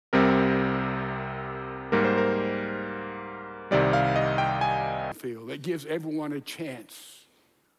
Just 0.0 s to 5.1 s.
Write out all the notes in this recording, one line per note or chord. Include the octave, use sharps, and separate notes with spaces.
C2 C3 G3 C4 A#4
G#2 G3 A#3 A#4
C5
A#4
C2 C3 D#3 G3 D5
F5
D#5
G5
G#5